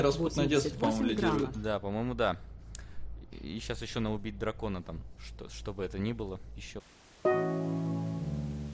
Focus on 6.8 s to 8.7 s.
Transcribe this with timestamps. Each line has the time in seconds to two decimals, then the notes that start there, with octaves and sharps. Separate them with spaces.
7.25 A2 E3 C#4 F#4 D#5
8.16 D2